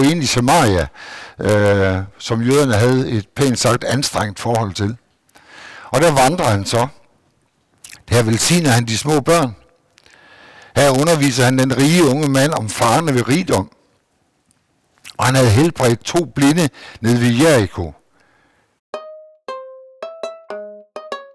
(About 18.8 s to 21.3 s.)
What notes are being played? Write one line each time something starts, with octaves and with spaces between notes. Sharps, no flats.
D#5
C5
E5
E5
G#3
D#5
C#5